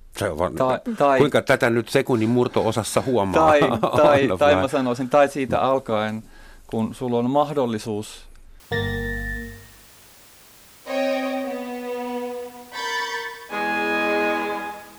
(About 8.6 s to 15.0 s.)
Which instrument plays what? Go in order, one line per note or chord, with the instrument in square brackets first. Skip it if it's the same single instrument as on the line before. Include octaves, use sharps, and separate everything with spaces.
[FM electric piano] G1 A#3 A6 A#6
[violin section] C4 C#5 D#5 G5
B3
A#4 B5 C#6 G6 A6
[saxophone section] E2 G#3 [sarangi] G#5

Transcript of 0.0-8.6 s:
Se on vaan, tai, tai, kuinka tätä nyt sekunnin murto-osassa huomaa? Tai, tai, tai mä sanoisin, tai siitä alkaen, kun sulla on mahdollisuus